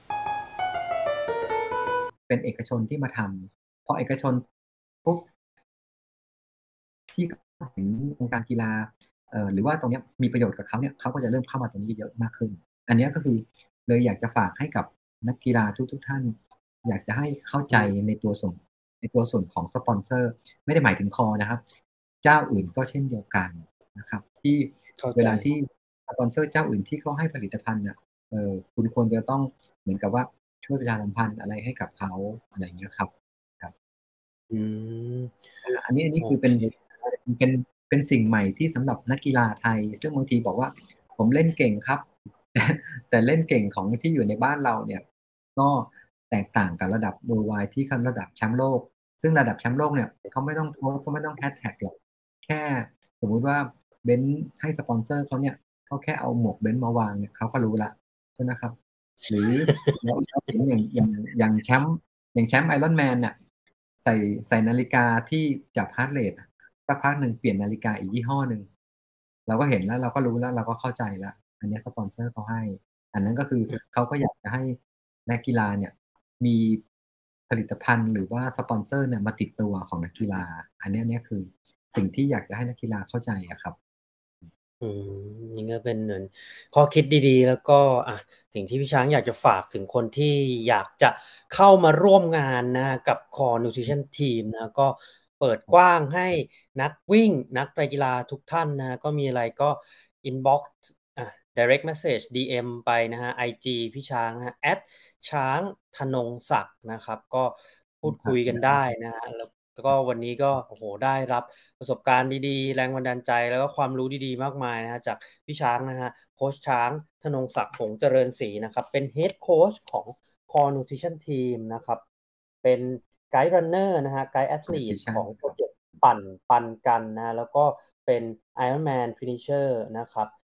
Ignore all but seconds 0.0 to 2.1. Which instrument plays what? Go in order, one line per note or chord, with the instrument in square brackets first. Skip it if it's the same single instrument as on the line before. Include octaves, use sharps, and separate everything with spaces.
[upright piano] G#5
G#5
F#5
F5
E5
D5
A#4
A#4
A4
B4
B4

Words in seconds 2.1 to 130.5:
เป็นเอกชนที่มาทำพอเอกชนปุ๊บที่เห็นวงการกีฬาเอ่อหรือว่าตรงเนี้ยมีประโยชน์กับเขาเนี่ยเขาก็จะเริ่มเข้ามาตรงนี้เยอะๆมากขึ้นอันเนี้ยก็คือเลยอยากจะฝากให้กับนักกีฬาทุกๆท่านอยากจะให้เข้าใจอืมในตัวส่วนในตัวส่วนของสปอนเซอร์ ไม่ได้หมายถึง Core นะครับ เจ้าอื่นก็เช่นเดียวกันนะครับ ที่เข้าใจเวลาที่สปอนเซอร์เจ้าอื่นที่เขาให้ผลิตภัณฑ์น่ะเอ่อคุณควรจะต้องเหมือนกับว่าช่วยประชาสัมพันธ์อะไรให้กับเขาอะไรอย่างเงี้ยครับครับอืมอาอันนี้อันนี้คือโอเคเป็นเป็นเป็นสิ่งใหม่ที่สำหรับนักกีฬาไทย ซึ่งบางทีบอกว่าผมเล่นเก่งครับแต่เล่นเก่งของที่อยู่ในบ้านเราเนี่ยก็ แตกต่างกับระดับ worldwide ที่เขาระดับแชมป์โลก ซึ่งระดับแชมป์โลกเนี่ยเขาไม่ต้องโพสต์เขาไม่ต้อง hashtag หรอก แค่สมมุติว่าเบนซ์ให้สปอนเซอร์เขาเนี่ยเขาแค่เอาหมวกเบนซ์มาวางเนี่ยเขาก็รู้แล้วใช่ไหมครับหรือแล้วแล้วเห็นอย่างอย่างอย่างแชมป์ อย่างแชมป์ Ironman น่ะ ใส่ใส่นาฬิกาที่ จับ heart rate อะ สักพักหนึ่งเปลี่ยนนาฬิกาอีกยี่ห้อหนึ่งเราก็เห็นแล้วเราก็รู้แล้วเราก็เข้าใจแล้วอันเนี้ยสปอนเซอร์เขาให้อันนั้นก็คืออือเขาก็อยากจะให้นักกีฬาเนี่ยมีผลิตภัณฑ์หรือว่าสปอนเซอร์เนี่ยมาติดตัวของนักกีฬาอันเนี้ยเนี้ยคือสิ่งที่อยากจะให้นักกีฬาเข้าใจอะครับอืมนี่ก็เป็นเหมือนข้อคิดดีๆ แล้วก็อะสิ่งที่พี่ช้างอยากจะฝากถึงคนที่อยากจะ เข้ามาร่วมงานนะกับ Core Nutrition Team นะก็ เปิดกว้างให้นักวิ่ง นักกีฬาทุกท่านนะก็มีอะไรก็ inbox อะ direct message DM ไปนะครับ IG พี่ช้างนะครับ ช้างทนงศักดิ์นะครับ ก็พูดคุยกันได้นะครับแล้ว แล้วก็วันนี้ก็โอ้โฮได้รับประสบการณ์ดีๆ แรงบันดาลใจ แล้วก็ความรู้ดีๆ มากมายนะครับจากพี่ช้างนะครับโคชช้าง ทนงศักดิ์หงษ์เจริญศรีนะครับ เป็น Head Coach ของ Core Nutrition Team นะครับ เป็น guide runner นะครับ guide athlete Nutrition ของ project ปั่น ปันกันนะครับแล้วก็เป็น Ironman Finisher นะครับ